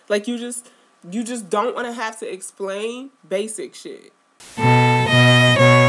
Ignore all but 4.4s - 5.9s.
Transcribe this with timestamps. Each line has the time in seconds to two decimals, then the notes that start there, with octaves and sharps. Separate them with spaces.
4.59 B2 A4
5.08 B2 D#5
5.57 B2 C#5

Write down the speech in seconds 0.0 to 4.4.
Like you just you just don't want to have to explain basic shit.